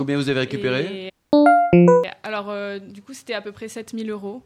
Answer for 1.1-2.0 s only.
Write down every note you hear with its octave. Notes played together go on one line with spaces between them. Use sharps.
D4
F5
F3
B4